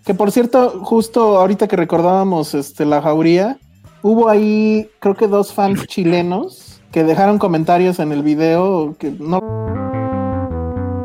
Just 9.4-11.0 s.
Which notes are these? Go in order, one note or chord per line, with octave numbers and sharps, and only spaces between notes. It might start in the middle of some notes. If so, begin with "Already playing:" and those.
Already playing: A3
A2
F#2
G2 C4
A2
G2
F#2
E2 B3
F#2